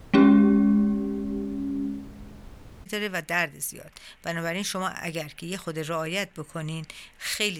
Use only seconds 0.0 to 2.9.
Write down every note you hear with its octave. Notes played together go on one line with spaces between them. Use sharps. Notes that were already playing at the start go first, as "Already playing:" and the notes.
G#3 C#4 G4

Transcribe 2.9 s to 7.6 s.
داره و درد زیاد. بنابراین شما اگر که یه خود رعایت بکنین خیلی